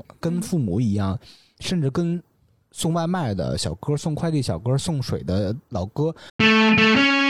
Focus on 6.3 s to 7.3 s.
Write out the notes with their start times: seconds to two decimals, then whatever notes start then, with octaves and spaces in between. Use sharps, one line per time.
6.40 A3
6.78 A3
6.96 C#4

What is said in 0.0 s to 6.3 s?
跟父母一样，甚至跟送外卖的小哥、送快递小哥、送水的老哥